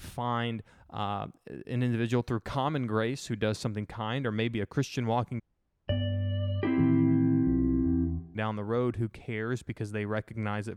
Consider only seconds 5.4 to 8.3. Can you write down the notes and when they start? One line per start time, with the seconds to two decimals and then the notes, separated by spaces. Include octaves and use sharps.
5.89 G2 B3 D5
6.63 C4 E4 G4
6.78 A2 D#3 E3
7.46 B1 F3
7.85 E2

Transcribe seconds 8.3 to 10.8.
down the road who cares because they recognize that